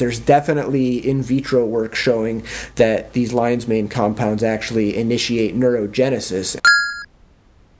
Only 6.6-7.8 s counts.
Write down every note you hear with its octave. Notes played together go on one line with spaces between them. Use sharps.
F6 G#6